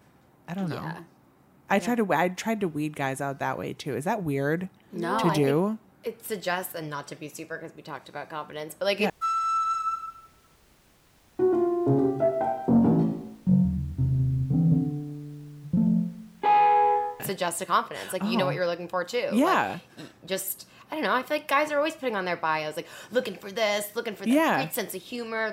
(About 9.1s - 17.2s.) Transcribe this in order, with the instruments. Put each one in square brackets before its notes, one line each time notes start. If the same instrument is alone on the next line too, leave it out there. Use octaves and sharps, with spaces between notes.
[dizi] E6
[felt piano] F#4
F4
C#3
G4
E5
G5
F#1
A1
[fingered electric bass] C#3 E3 F#3
D#2
D#1 G#1 C3
D3 E3 C4
D3
F3 A3
[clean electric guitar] G#4 B4 G#5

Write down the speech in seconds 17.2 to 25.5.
it suggests a confidence. Like you know Oh. what you're looking for too. Like, Yeah. just I don't know. I feel like guys are always putting on their bios like looking for this, looking for that Yeah. great sense of humor.